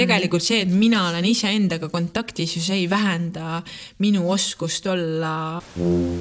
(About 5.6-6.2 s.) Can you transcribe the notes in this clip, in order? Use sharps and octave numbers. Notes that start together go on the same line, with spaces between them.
F2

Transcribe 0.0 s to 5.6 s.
tegelikult see, et mina olen iseendaga kontaktis ju see ei vähenda minu oskust olla